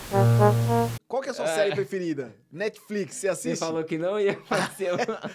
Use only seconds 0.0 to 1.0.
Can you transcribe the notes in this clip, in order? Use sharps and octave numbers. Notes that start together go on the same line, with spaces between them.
A#2 G3
G#3
A#3